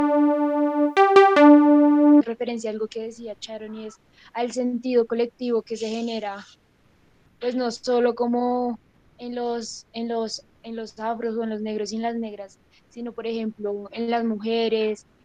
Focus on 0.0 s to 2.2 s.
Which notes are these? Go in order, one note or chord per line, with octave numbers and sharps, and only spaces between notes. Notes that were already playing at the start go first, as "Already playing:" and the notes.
Already playing: D4
G4
G4
D4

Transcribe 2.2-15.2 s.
referencia a algo que decía Sharon y es al sentido colectivo que se genera, pues no solo como en los, en los, en los afros o en los negros y en las negras, sino por ejemplo en las mujeres,